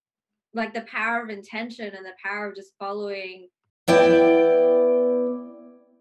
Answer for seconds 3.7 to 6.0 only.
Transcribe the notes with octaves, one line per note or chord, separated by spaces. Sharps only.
B3 E4 D5 G5